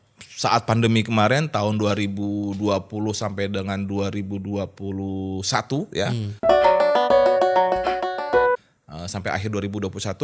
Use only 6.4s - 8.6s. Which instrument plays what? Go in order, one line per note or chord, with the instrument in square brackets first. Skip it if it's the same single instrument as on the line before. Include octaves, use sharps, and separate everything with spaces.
[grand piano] E5
[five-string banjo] F#4 [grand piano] D5
[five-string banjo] F#3
D4
B3
[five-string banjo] B3 [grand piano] C#5
[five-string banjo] F#4
F#4
F#3
F#4
F#4
F#4
D4
[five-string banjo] F#4 [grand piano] B4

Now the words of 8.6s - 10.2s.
eh, sampai akhir 2021